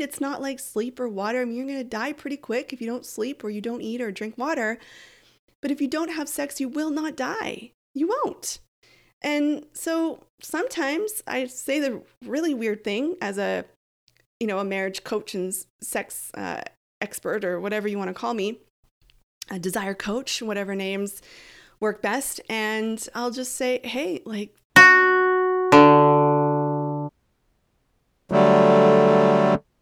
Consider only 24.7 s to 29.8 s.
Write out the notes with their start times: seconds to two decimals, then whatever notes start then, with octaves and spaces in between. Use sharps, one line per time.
24.76 F#4
25.72 D3
28.32 D3 F#3 G3 A3